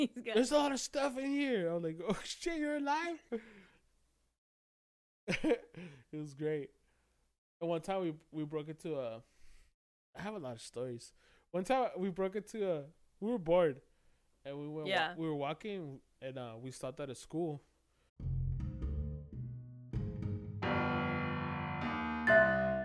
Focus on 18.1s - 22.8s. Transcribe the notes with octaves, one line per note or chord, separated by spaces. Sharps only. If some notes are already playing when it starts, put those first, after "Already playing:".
F1 D#2
G#2
D2
B2
G#2 F3
G#2 D#3
G1 F2
D#2
C2 E5 C6 F#6 A6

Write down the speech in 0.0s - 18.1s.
there's a lot of stuff in here. I was like, oh shit, you're alive. it was great. And one time we we broke into a. I have a lot of stories. One time we broke into a. We were bored, and we went. Yeah. we were walking, and uh, we stopped at a school.